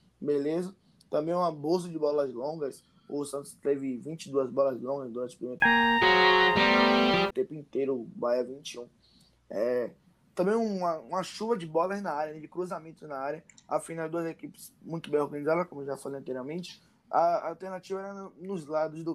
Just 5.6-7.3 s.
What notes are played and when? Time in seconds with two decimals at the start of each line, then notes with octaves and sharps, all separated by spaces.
5.62 A#3 G5 G#5 A#5
6.02 F#3 G#4 C5 F5
6.57 G3 A3 B3 C5
7.14 F3 G#4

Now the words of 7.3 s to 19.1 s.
tempo inteiro, o Bahia 21. É, também uma, uma chuva de bolas na área, né, de cruzamentos na área, afinal as duas equipes muito bem organizadas, como já falei anteriormente, a alternativa era nos lados do